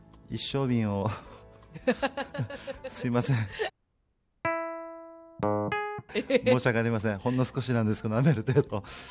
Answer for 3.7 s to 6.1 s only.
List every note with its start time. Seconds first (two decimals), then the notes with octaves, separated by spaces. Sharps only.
4.45 E4
5.43 G#2
5.72 G#4